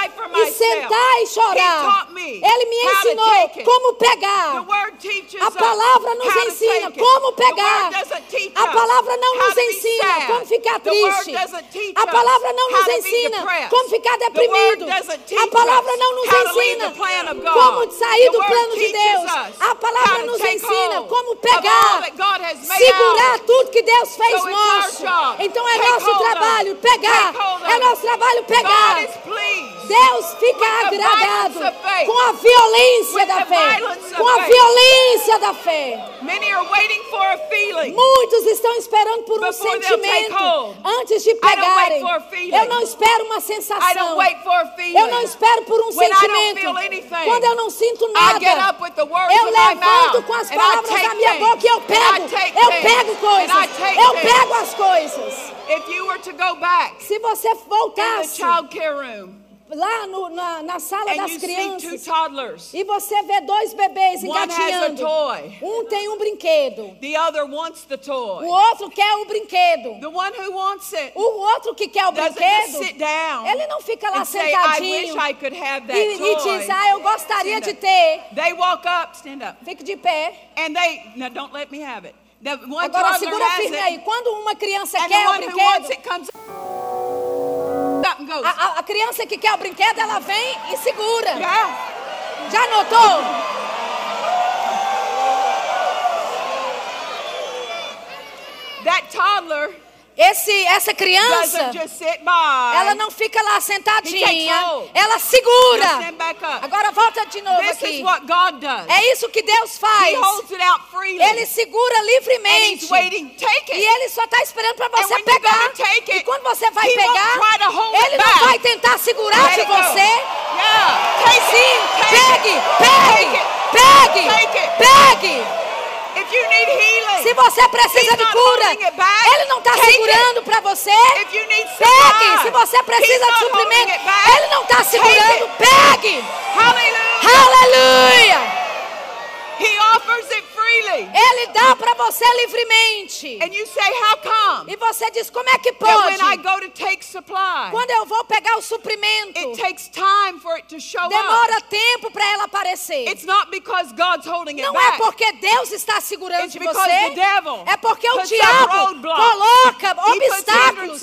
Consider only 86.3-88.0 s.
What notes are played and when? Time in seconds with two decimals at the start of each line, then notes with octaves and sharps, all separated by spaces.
86.35 A4
86.48 F#3 G4
86.63 B2
86.79 F#3
86.92 B2
87.08 F#2
87.22 F#3
87.38 D3
87.52 F#2
87.60 C#4
87.67 F#2 B3
87.81 F#3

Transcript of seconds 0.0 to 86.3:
e sentar e chorar. Ele me ensinou como pegar. A palavra nos ensina como pegar. A palavra não nos ensina como ficar triste. A palavra não nos ensina como ficar deprimido. A palavra não nos ensina como sair do plano de Deus. us A palavra nos ensina como pegar, segurar tudo que Deus fez nosso. Então é nosso of trabalho pegar. É nosso trabalho pegar. Deus fica agradado com a violência da fé. Com a violência da fé. Muitos estão esperando por um sentimento antes de pegarem. Eu não espero uma sensação. Eu não espero por um sentimento. Quando eu não sinto nada, eu levanto com as palavras da minha boca e eu pego. Eu pego coisas. Eu pego as coisas. Go back Se você voltasse room lá no- na, na sala das crianças toddlers, e você vê dois bebês One has a engatinhando, toy. um tem um brinquedo, the other wants the o toy. outro quer o brinquedo, The one who wants it o outro que quer o brinquedo, sit down ele não fica lá and say, I wish sentadinho I could have that e, e diz, ah, eu gostaria Stand de up. ter. They walk up, stand up, Fique de pé. and they, now don't let me have it. Agora segura firme aí. Quando uma criança and quer o brinquedo,